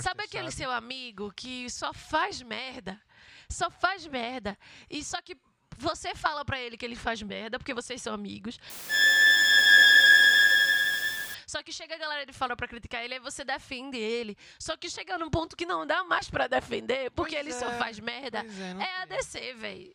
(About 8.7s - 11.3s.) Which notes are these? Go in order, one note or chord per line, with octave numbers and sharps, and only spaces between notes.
G#6 A6